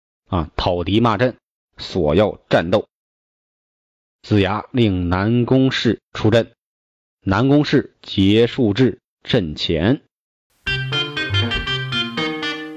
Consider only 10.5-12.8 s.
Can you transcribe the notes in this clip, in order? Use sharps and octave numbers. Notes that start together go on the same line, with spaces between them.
C3 G4
D3 F4
C3 D#4
G2
F4
A#2
G4
D3
C3 G4
A#2 F4
D#3 D#4
D4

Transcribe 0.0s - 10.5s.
啊，讨敌骂阵，索要战斗。子牙令南宫氏出阵，南宫氏结束至阵前。